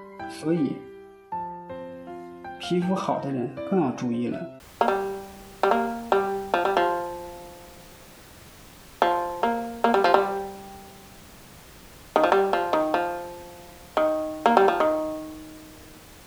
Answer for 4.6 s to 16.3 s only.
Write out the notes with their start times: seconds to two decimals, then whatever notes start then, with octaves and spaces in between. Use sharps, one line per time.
4.81 A#3
4.88 G3
5.63 G3
5.71 A#3
6.12 G3
6.54 F3
6.65 G3
6.77 F3
9.02 F3
9.43 A#3
9.84 A#3
9.94 G3
10.04 F3
10.14 G3
12.16 D#3
12.24 F3
12.32 G3
12.53 F3
12.73 D#3
12.94 F3
13.97 D#3
14.46 A#3
14.57 G3
14.68 F3
14.80 D#3